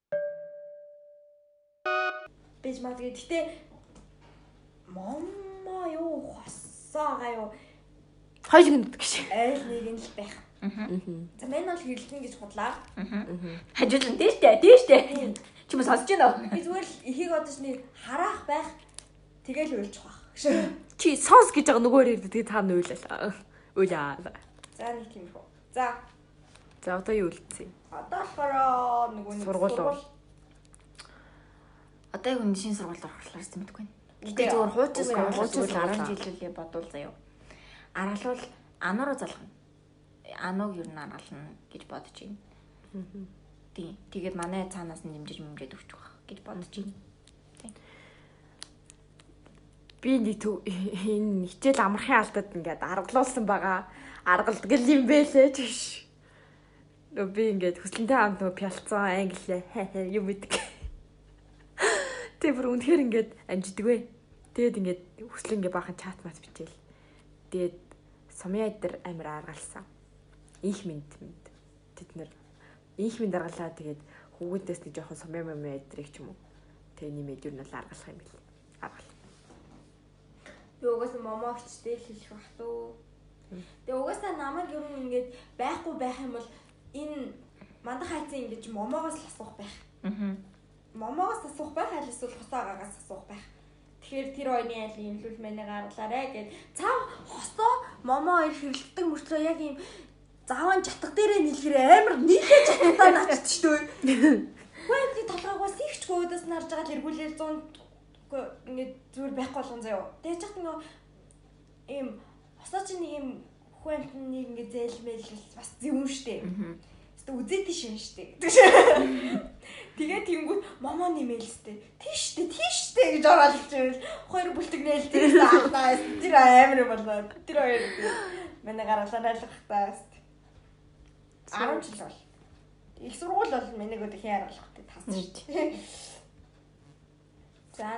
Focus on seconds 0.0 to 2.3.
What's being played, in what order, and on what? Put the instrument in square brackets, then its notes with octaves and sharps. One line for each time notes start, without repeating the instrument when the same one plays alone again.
[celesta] D5
[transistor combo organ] F#4 D#5